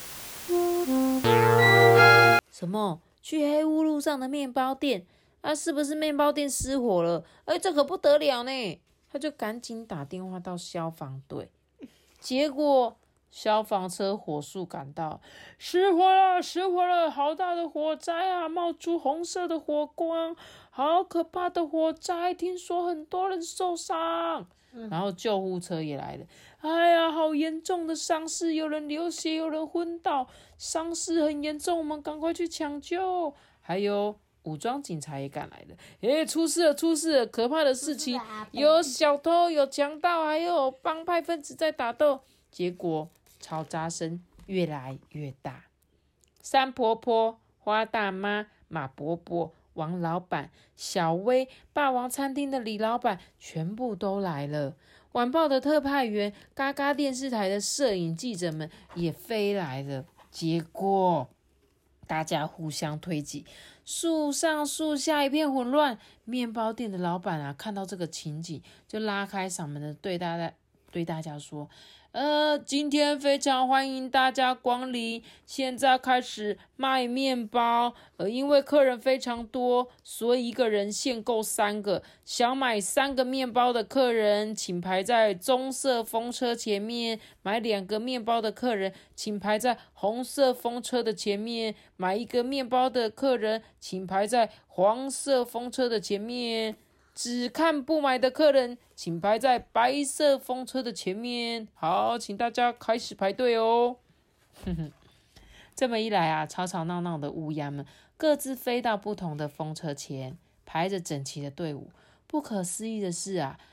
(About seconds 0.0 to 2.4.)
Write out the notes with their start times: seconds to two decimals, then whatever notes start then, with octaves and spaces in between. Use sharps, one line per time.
0.48 F4
0.86 C4
1.24 A#2 A4 A#4
1.60 A#3 G4 B6
1.95 F5 G#5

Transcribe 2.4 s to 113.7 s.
什么？去黑屋路上的面包店？啊，是不是面包店失火了？哎，这可不得了呢！”他就赶紧打电话到消防队，结果。消防车火速赶到，失火了！失火了！好大的火灾啊！冒出红色的火光，好可怕的火灾！听说很多人受伤，然后救护车也来了。哎呀，好严重的伤势，有人流血，有人昏倒，伤势很严重，我们赶快去抢救。还有武装警察也赶来了。诶，出事了！出事了！可怕的事情，有小偷，有强盗，还有帮派分子在打斗。结果。嘈杂声越来越大，山婆婆、花大妈、马伯伯、王老板、小薇、霸王餐厅的李老板，全部都来了。晚报的特派员、嘎嘎电视台的摄影记者们也飞来了。结果大家互相推挤，树上树下一片混乱。面包店的老板啊，看到这个情景，就拉开嗓门的对大家对大家说。呃，今天非常欢迎大家光临，现在开始卖面包。呃，因为客人非常多，所以一个人限购三个。想买三个面包的客人，请排在棕色风车前面；买两个面包的客人，请排在红色风车的前面；买一个面包的客人，请排在黄色风车的前面。只看不买的客人，请排在白色风车的前面。好，请大家开始排队哦。哼哼，这么一来啊，吵吵闹闹的乌鸦们各自飞到不同的风车前，排着整齐的队伍。不可思议的是啊，